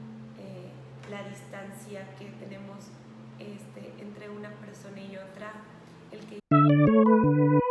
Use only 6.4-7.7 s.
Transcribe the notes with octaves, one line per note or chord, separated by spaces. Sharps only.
D3 E5
D5
A3 C#5
B4
D3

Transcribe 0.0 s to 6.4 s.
eh, la distancia que tenemos este, entre una persona y otra, el que